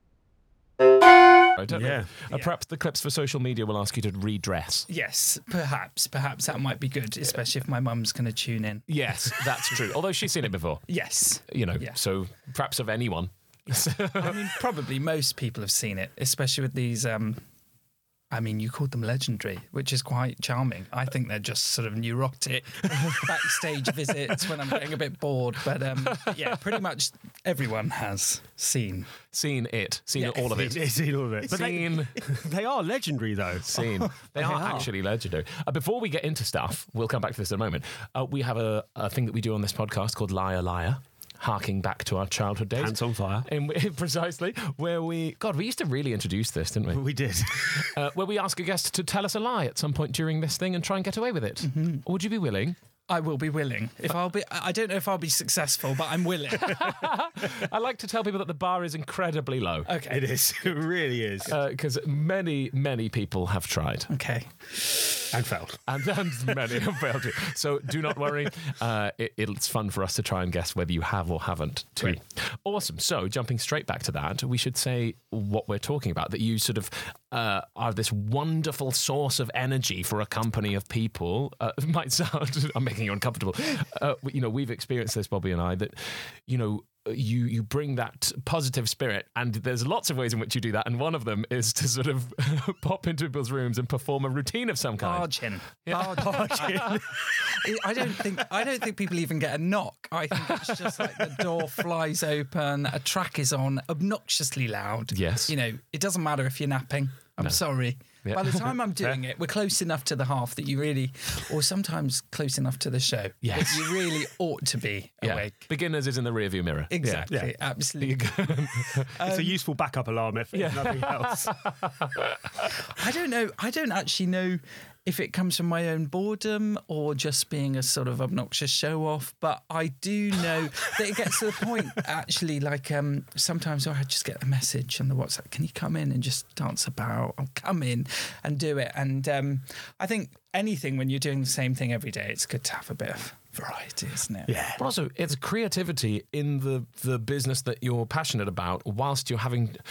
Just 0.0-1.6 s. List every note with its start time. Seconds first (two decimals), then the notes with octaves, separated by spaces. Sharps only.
0.79 C3
1.02 F4 F#5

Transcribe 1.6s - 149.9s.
I don't Yeah. know. Uh, Perhaps the clips for social media will ask you to redress. yes, perhaps, perhaps that might be good, especially if my mum's going to tune in. Yes, that's true. Although she's seen it before. Yes. You know, Yeah. so perhaps of anyone. I mean, probably most people have seen it, especially with these. Um, I mean, you called them legendary, which is quite charming. I think they're just sort of neurotic backstage visits when I'm getting a bit bored. But um, yeah, pretty much everyone has seen. Seen it. Seen Yeah. all of it. Seen all of it. But they, Seen. they are legendary, though. Scene. They are are. actually legendary. Uh, before we get into stuff, we'll come back to this in a moment. Uh, we have a, a thing that we do on this podcast called Liar Liar, harking back to our childhood days. Pants on fire. In, precisely, where we, God, we used to really introduce this, didn't we? We did. Uh, where we ask a guest to tell us a lie at some point during this thing and try and get away with it. Mm-hmm. Would you be willing? I will be willing. If uh, I'll be, I don't know if I'll be successful, but I'm willing. I like to tell people that the bar is incredibly low. Okay. it is. It really is. Uh, because many, many people have tried. Okay. And failed. and, and many have failed to. So do not worry. Uh, it, it's fun for us to try and guess whether you have or haven't too. Great. Awesome. So jumping straight back to that, we should say what we're talking about. That you sort of uh, are this wonderful source of energy for a company of people. Uh, it might sound I'm making you uncomfortable. Uh, you know, we've experienced this, Bobby and I. That you know you you bring that positive spirit and there's lots of ways in which you do that and one of them is to sort of pop into people's rooms and perform a routine of some kind Barge in. Barge in. I don't think I don't think people even get a knock. I think it's just like the door flies open, a track is on, obnoxiously loud. Yes. You know, it doesn't matter if you're napping. I'm sorry. Yeah. By the time I'm doing it, we're close enough to the half that you really, or sometimes close enough to the show. Yes. that You really ought to be yeah. awake. beginners is in the rearview mirror Exactly. Yeah. Absolutely. it's a useful backup alarm if, if nothing else. I don't know. I don't actually know if it comes from my own boredom or just being a sort of obnoxious show off, but I do know that it gets to the point actually like um, sometimes I just get a message on the WhatsApp, can you come in and just dance about? I'll come in and do it. And um, I think anything when you're doing the same thing every day, it's good to have a bit of variety, isn't it? Yeah. But also, it's creativity in the, the business that you're passionate about, whilst you're having